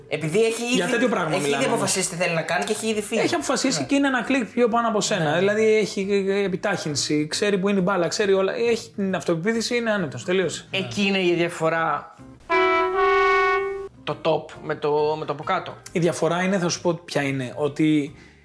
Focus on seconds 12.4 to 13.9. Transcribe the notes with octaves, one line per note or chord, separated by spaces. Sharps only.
E4 F#4
F#4 G4